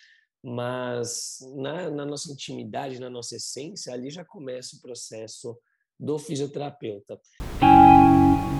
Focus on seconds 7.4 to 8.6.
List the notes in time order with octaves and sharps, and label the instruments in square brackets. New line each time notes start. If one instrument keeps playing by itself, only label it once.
[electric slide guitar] F#2 C#3 C#4 E4 G5 G#5